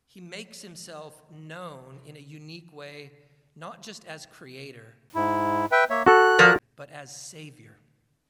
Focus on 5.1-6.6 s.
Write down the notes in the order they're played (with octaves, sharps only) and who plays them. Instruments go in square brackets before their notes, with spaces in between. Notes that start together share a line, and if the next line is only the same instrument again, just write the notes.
[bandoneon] G#2 E4
B4 E5 G5
A#3 C#5 E5
[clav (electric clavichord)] F#4 A4 [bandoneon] F#6
[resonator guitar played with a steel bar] F3 A#4 D5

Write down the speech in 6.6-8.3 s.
but as Savior.